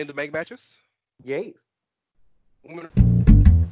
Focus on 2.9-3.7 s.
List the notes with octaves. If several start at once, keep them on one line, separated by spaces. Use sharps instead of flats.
A#1 F2
G1 D3
E2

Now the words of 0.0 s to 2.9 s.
in the bank matches, Yay. women